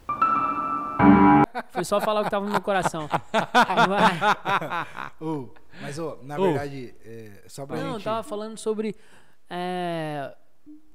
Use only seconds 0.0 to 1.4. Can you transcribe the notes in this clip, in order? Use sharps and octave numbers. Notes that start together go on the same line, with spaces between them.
D6
E6
D6
D2 D3 G3